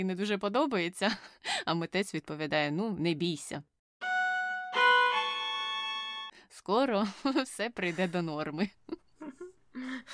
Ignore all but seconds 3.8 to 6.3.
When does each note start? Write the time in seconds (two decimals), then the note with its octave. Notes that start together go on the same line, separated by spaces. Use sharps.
4.01 F#5
4.73 B4 C6
5.11 A5 C#6